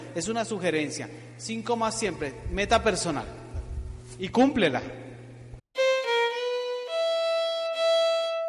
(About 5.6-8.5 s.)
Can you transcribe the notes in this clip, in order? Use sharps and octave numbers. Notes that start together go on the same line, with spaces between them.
C5
A#4
B4
E5
E5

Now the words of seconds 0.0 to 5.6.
Es una sugerencia. 5 más siempre, meta personal. Y cúmplela.